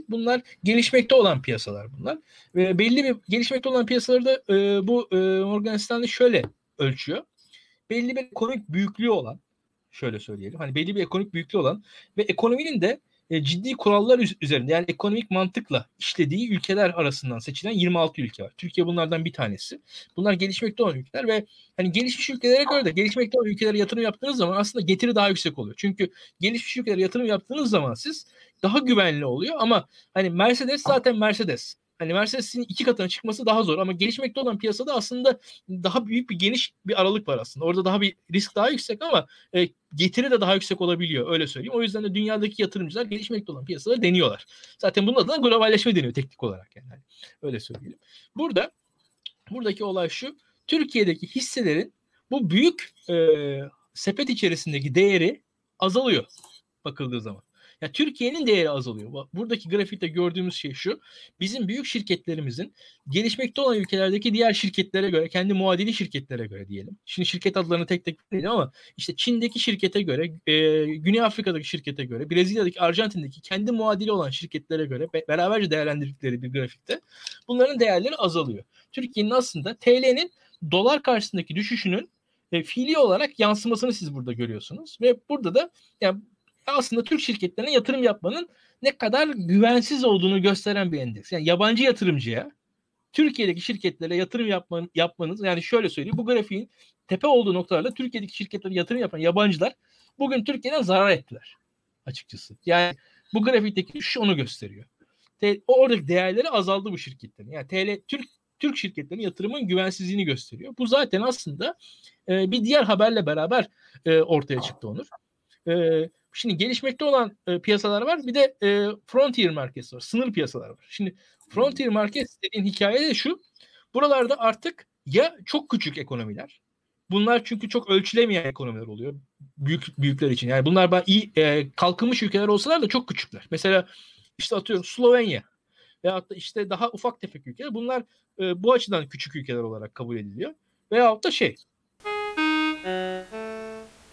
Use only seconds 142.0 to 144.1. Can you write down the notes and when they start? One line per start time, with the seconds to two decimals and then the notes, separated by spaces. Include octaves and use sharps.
142.06 G#4
142.37 D#4
142.85 F#3
143.32 A3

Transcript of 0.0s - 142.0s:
Bunlar gelişmekte olan piyasalar bunlar. Ve belli bir gelişmekte olan piyasaları da e, bu e, Morgan Stanley şöyle ölçüyor. Belli bir ekonomik büyüklüğü olan şöyle söyleyelim. Hani belli bir ekonomik büyüklüğü olan ve ekonominin de e, ciddi kurallar üzerinde yani ekonomik mantıkla işlediği ülkeler arasından seçilen 26 ülke var. Türkiye bunlardan bir tanesi. Bunlar gelişmekte olan ülkeler ve hani gelişmiş ülkelere göre de gelişmekte olan ülkelere yatırım yaptığınız zaman aslında getiri daha yüksek oluyor. Çünkü gelişmiş ülkelere yatırım yaptığınız zaman siz daha güvenli oluyor ama hani Mercedes zaten Mercedes. Hani Mercedes'in iki katına çıkması daha zor ama gelişmekte olan piyasada aslında daha büyük bir geniş bir aralık var aslında. Orada daha bir risk daha yüksek ama e, getiri de daha yüksek olabiliyor öyle söyleyeyim. O yüzden de dünyadaki yatırımcılar gelişmekte olan piyasaları deniyorlar. Zaten bunun adına globalleşme deniyor teknik olarak yani. Hani öyle söyleyelim. Burada buradaki olay şu. Türkiye'deki hisselerin bu büyük e, sepet içerisindeki değeri azalıyor bakıldığı zaman. Ya Türkiye'nin değeri azalıyor. Buradaki grafikte gördüğümüz şey şu. Bizim büyük şirketlerimizin gelişmekte olan ülkelerdeki diğer şirketlere göre, kendi muadili şirketlere göre diyelim. Şimdi şirket adlarını tek tek değil ama işte Çin'deki şirkete göre, e, Güney Afrika'daki şirkete göre, Brezilya'daki, Arjantin'deki kendi muadili olan şirketlere göre beraberce değerlendirdikleri bir grafikte bunların değerleri azalıyor. Türkiye'nin aslında TL'nin dolar karşısındaki düşüşünün e, fiili olarak yansımasını siz burada görüyorsunuz. Ve burada da yani aslında Türk şirketlerine yatırım yapmanın ne kadar güvensiz olduğunu gösteren bir endeks. Yani yabancı yatırımcıya Türkiye'deki şirketlere yatırım yapman, yapmanız yani şöyle söyleyeyim bu grafiğin tepe olduğu noktalarda Türkiye'deki şirketlere yatırım yapan yabancılar bugün Türkiye'den zarar ettiler açıkçası. Yani bu grafikteki şu onu gösteriyor. T, oradaki değerleri azaldı bu şirketlerin. Yani TL Türk Türk şirketlerinin yatırımın güvensizliğini gösteriyor. Bu zaten aslında e, bir diğer haberle beraber e, ortaya çıktı Onur. E, şimdi gelişmekte olan e, piyasalar var. Bir de e, frontier markets var. Sınır piyasalar var. Şimdi frontier markets dediğin hikaye de şu. Buralarda artık ya çok küçük ekonomiler. Bunlar çünkü çok ölçülemeyen ekonomiler oluyor. Büyük büyükler için. Yani bunlar iyi e, kalkınmış ülkeler olsalar da çok küçükler. Mesela işte atıyorum Slovenya veyahut da işte daha ufak tefek ülkeler. Bunlar e, bu açıdan küçük ülkeler olarak kabul ediliyor. Veyahut da şey